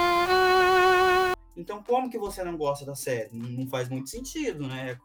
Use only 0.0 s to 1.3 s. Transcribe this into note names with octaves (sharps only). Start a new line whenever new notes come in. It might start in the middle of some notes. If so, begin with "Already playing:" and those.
Already playing: F4
F#4